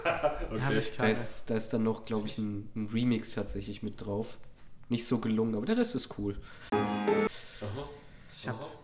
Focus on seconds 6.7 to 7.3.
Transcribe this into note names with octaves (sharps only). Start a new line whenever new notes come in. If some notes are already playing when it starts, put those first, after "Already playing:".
G#2 G#4
G#3 A4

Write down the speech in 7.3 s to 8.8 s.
Aha. Ich habe